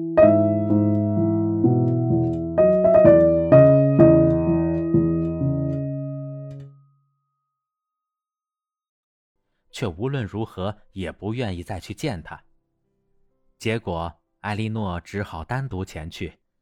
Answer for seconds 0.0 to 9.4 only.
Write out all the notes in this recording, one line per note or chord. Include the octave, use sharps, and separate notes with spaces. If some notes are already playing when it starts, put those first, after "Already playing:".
Already playing: E3
D#5
G#2 E5
G#2
E3
B2
E2
F#3 D#5
E5
D#5
E2 D5
C#3 D#5
E2 D#5
E3
E2
C#3